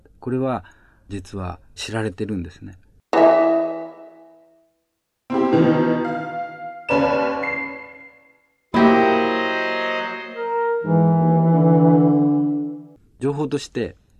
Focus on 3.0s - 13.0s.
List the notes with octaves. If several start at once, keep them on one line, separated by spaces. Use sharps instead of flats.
E3 E5
C4 E4 G4
B2 D#3 E3
F5
D#2 C#4 B4 D5 E7
C7
F#3 A#3 E4 G4 C5 D#5
A#4
G#2 E3
D#2
D3